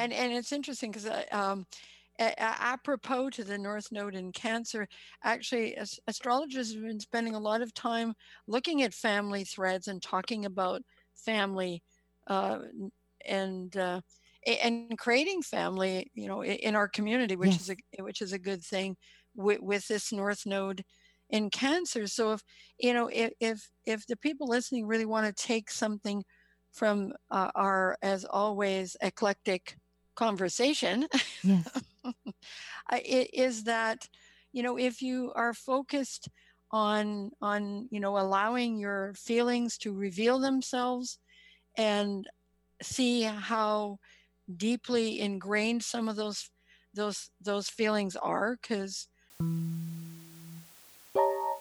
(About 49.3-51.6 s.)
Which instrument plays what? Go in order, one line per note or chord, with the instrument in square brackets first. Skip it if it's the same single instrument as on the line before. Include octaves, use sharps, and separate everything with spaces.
[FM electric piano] E3
G4 C#5 D#5 A5 A#5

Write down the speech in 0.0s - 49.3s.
And and it's interesting because um, a- apropos to the North Node in Cancer, actually, as- astrologers have been spending a lot of time looking at family threads and talking about family, uh, and uh, and creating family, you know, in our community, which yes. is a which is a good thing with, with this North Node in cancer. So if you know if if, if the people listening really want to take something from uh, our, as always, eclectic conversation, yes. it is that you know if you are focused on on you know allowing your feelings to reveal themselves and see how deeply ingrained some of those those those feelings are because